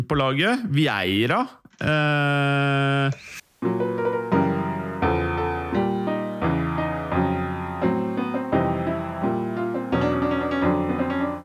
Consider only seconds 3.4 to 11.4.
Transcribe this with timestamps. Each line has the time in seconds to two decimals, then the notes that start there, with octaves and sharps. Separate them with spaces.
3.62 A#2 F#3
3.80 B4
3.98 A#4
4.05 B4
4.13 A#4
4.32 F#2 C#3 E3 G3 A#4
5.02 E2 C#3 F3 A4
5.37 A4
5.72 A#2 G3
6.07 D#4
6.42 E2 C#3 E3
6.78 D#4
7.12 F2 C#3 F#3
7.82 A2 F#3 C4
8.17 B3
8.34 C4
8.52 F2 C3 E3 G3 D#4
8.87 E4
9.22 A#2 G3
9.57 F4
9.74 C4
9.92 E2 B2 F#3 C#4
10.01 D4
10.12 C#4
10.22 D4
10.31 C#4
10.41 D4
10.51 C#4
10.61 F2 D3 F#3 D4
10.89 B3
10.99 C4
11.10 C#4
11.21 D4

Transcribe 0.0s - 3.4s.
på laget. Vieira. Eh,